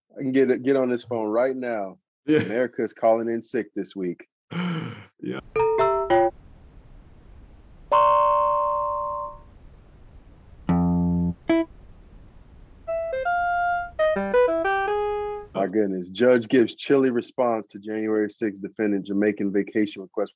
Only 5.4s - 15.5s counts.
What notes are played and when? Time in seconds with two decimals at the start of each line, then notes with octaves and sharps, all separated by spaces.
5.56 A4 A#5
5.78 G4 E5 A#5 E6
6.10 F4 C#5 G5
7.92 D5 A#5 C6 C#6
10.69 F2
11.50 E4
12.88 E5
13.13 C5
13.25 F5
13.99 D#5
14.16 G3
14.34 B4
14.47 E4
14.65 G4
14.88 G#4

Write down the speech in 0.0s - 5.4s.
I can get it, get on this phone right now. Yeah. America's calling in sick this week. yeah.